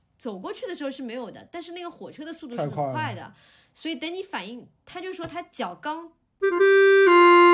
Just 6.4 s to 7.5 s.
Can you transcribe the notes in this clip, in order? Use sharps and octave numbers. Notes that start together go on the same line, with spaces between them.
G4
F4
G4
F4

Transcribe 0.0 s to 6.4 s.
走过去的时候是没有的，但是那个火车的速度是很快的，所以等你反应，他就说他脚刚